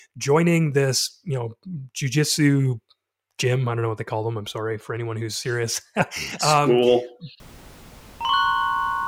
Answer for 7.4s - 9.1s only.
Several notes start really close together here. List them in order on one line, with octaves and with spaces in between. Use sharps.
A#5 C6 C#6 F#6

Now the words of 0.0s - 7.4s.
joining this, you know, jujitsu gym. I don't know what they call them. I'm sorry for anyone who's serious. um, cool.